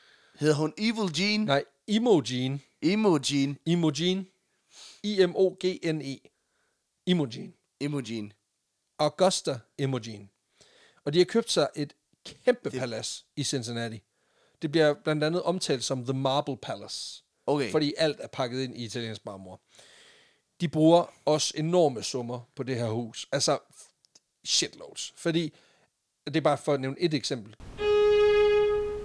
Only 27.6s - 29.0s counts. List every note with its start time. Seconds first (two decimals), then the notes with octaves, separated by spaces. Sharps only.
27.80 G#4